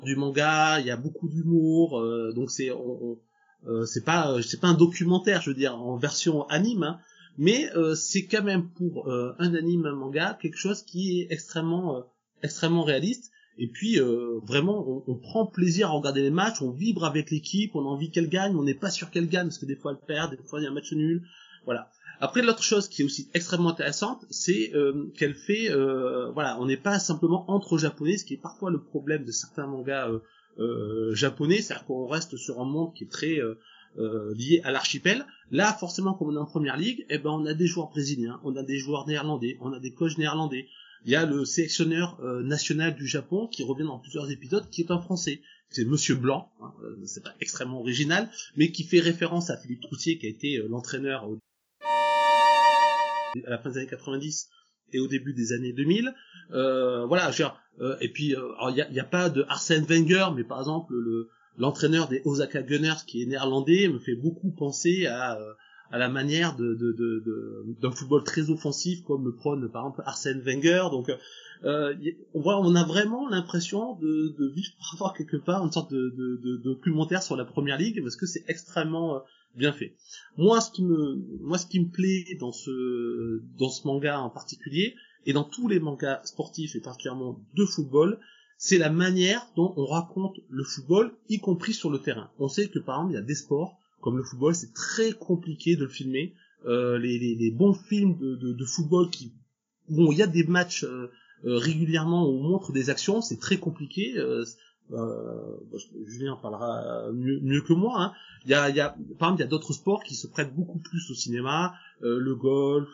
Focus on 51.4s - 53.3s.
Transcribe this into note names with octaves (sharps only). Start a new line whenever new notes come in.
D5 A#5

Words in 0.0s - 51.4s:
du manga, il y a beaucoup d'humour, donc c'est on euh, c'est pas euh, c'est pas un documentaire, je veux dire en version anime, hein, mais euh, c'est quand même pour un anime, un manga, quelque chose qui est extrêmement extrêmement réaliste. Et puis vraiment, on, on, prend plaisir à regarder les matchs, on vibre avec l'équipe, on a envie qu'elle gagne, on n'est pas sûr qu'elle gagne parce que des fois elle perd, des fois il y a un match nul. Voilà. Après l'autre chose qui est aussi extrêmement intéressante, c'est qu'elle fait, voilà, on n'est pas simplement entre japonais, ce qui est parfois le problème de certains mangas euh, japonais, c'est-à-dire qu'on reste sur un monde qui est très euh, euh, lié à l'archipel. Là, forcément, comme on est en première ligue, eh ben, on a des joueurs brésiliens, on a des joueurs néerlandais, on a des coachs néerlandais. Il y a le sélectionneur national du Japon qui revient dans plusieurs épisodes, qui est un Français. C'est Monsieur Blanc, hein, c'est pas extrêmement original, mais qui fait référence à Philippe Troussier, qui a été l'entraîneur